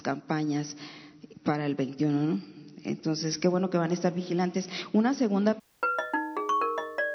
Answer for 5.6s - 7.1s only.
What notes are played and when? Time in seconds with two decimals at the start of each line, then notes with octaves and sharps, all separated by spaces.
5.83 B4
5.99 D#5
6.13 D#4
6.37 G#4
6.49 C#6
6.61 A#4
6.78 D#5
6.98 D5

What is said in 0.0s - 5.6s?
campañas para el 21, ¿no? Entonces, qué bueno que van a estar vigilantes. Una segunda